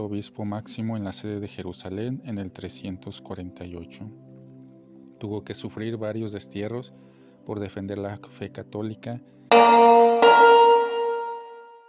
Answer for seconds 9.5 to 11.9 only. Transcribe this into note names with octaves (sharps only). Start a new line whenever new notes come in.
A#3
A#4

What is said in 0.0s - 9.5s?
obispo máximo en la sede de Jerusalén en el 348. Tuvo que sufrir varios destierros por defender la fe católica